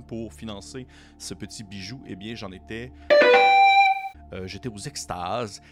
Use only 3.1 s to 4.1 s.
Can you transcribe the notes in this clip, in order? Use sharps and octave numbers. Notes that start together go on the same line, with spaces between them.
D5
B4
G5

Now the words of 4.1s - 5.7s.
euh, j'étais aux extases.